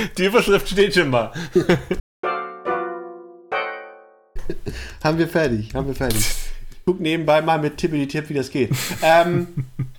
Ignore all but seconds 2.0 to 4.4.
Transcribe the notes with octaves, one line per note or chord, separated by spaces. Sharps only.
F#4 A4 C5 D5 F5
F4 F#4 B4 D5
A4 C5 C#5 D#5 F#5 G5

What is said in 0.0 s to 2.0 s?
die Überschrift steht schon mal.